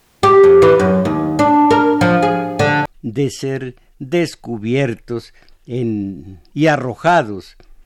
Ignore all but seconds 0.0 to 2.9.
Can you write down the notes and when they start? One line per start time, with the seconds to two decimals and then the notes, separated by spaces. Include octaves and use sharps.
0.23 G4
0.43 F2
0.62 E3
0.80 F#2
1.05 D#2
1.39 D4
1.71 A#4
2.01 F3
2.22 G#4
2.59 D3